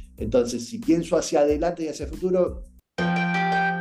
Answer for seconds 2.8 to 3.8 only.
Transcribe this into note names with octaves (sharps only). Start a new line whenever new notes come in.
F3 G5
G5
G4
G5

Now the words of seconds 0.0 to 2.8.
Entonces, si pienso hacia adelante y hacia el futuro,